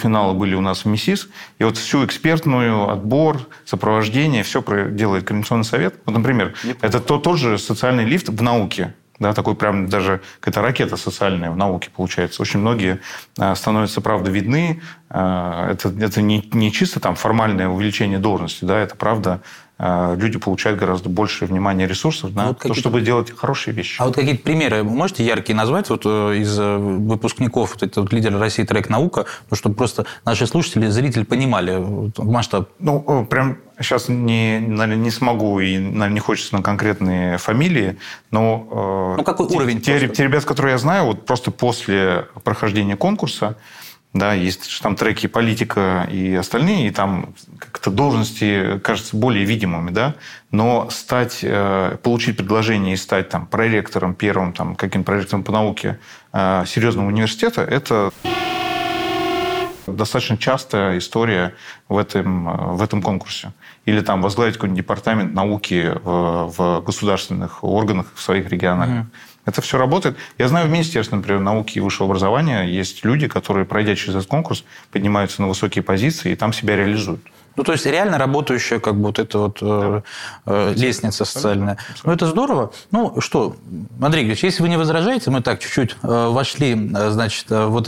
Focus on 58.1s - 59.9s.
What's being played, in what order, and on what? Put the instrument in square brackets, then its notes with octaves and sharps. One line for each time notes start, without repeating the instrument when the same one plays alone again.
[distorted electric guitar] F4 F#4